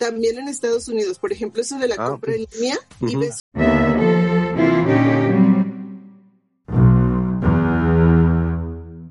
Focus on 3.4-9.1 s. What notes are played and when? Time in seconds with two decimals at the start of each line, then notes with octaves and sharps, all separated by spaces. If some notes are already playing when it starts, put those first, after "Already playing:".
3.57 D#2 D3 B3 E5
3.95 F3 A4
4.55 C3 E3 A#3 E4 F4
4.86 A#2 D3 C#4 D#4 G4
5.27 F#3 G3 C4
6.71 B1
7.44 E2